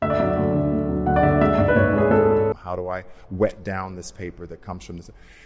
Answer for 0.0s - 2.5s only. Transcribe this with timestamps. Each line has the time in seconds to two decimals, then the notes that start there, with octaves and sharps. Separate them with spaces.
0.02 D2 E5
0.10 D5
0.20 F#3 E5
0.37 D2
0.53 D3
0.72 D2
0.89 F#3
1.06 D2 F#5
1.16 D5
1.23 D3 E5
1.41 G#3 E5
1.58 G#2 D5
1.68 B4
1.76 G#2 C#5
1.93 G#3 G#4
2.11 G#3 A4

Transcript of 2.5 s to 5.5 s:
How do I wet down this paper that comes from this?